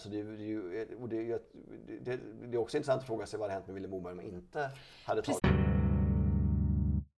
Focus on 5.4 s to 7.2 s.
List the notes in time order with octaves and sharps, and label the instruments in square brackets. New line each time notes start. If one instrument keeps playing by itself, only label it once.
[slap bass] D2 G2 C3 F#3